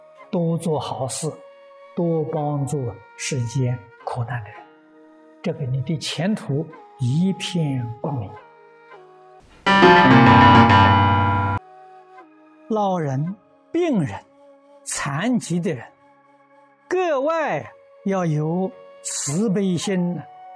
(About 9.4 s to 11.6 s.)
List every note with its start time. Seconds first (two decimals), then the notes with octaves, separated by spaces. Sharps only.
9.66 G3
9.82 F3
9.96 G3
10.04 C3
10.11 A#2
10.26 G2
10.41 G2
10.55 A#2
10.69 G2
10.85 G2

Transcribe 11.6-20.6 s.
老人、病人、残疾的人，格外要有慈悲心，